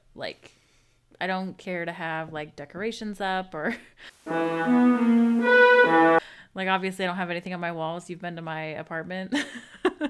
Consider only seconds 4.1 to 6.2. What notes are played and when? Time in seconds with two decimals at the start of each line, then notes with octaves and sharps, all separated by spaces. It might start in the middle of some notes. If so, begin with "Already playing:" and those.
4.29 E3
4.68 B3
4.99 A#3
5.42 B4
5.88 E3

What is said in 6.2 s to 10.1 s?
like obviously I don't have anything on my walls. You've been to my apartment.